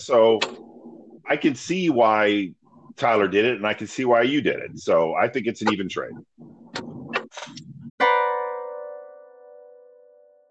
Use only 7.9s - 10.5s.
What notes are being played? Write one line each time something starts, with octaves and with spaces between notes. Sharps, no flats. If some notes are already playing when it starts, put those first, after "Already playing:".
B4 C5 D5 F#5 A#5 B5